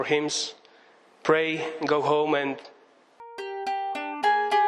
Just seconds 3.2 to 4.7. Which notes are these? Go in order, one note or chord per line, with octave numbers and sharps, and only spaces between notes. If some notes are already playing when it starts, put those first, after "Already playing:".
Already playing: A#4
G4
G4
D4
A#3 G#4 G#5
G4 G#4 G#5